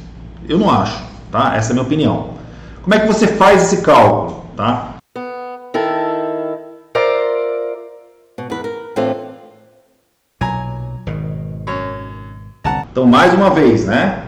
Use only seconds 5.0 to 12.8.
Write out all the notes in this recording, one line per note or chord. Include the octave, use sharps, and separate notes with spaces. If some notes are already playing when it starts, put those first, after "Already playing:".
B3
D#3 E4 A4
F4 A#4 C5 D5 E5
B2
E2 B4
A#4
A2 E3 C4 D4 F4 A4
B1 A#2 F#3 G#5 A#5
G#1 B2 D#3
F#2 C#5
G1 C2 F#5 A5 A#5